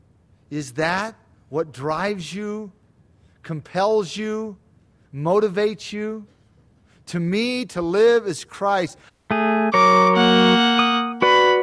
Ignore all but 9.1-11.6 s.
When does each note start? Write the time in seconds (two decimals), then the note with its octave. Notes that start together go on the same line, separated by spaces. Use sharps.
9.31 A3 G#4
9.74 F#3 A#4 C#5 D6
10.15 A#3 F#5
10.79 D#6
11.22 F#4 B4 D5 B5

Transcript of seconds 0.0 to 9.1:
Is that what drives you, compels you, motivates you. To me, to live is Christ.